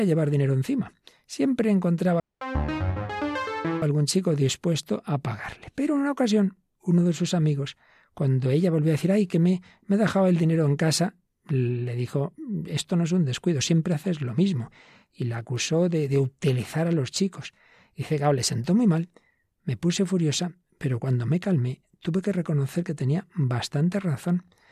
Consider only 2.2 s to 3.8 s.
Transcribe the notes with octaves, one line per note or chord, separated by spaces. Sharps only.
C4
D2
D#4
F#2
G#2
G#4
D4
C5
A4
E3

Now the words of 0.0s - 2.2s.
llevar dinero encima. Siempre encontraba